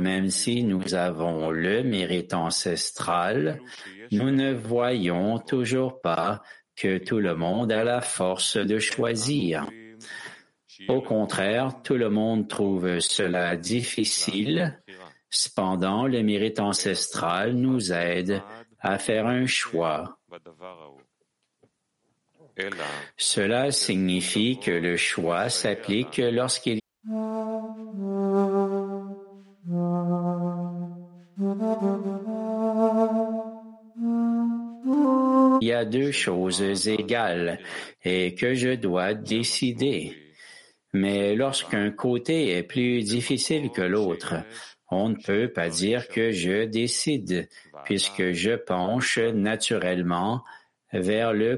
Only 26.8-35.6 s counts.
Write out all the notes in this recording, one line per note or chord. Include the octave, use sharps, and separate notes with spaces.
A3
G3
F3
G3
A3
G3
G3
A3
A#3
C4
D4
C4